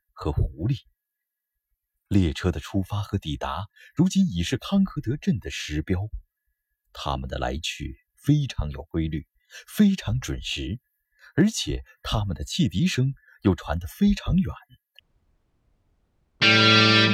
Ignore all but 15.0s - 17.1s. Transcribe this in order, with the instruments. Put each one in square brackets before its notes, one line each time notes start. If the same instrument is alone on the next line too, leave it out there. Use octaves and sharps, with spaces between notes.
[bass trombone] A2 [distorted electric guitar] G3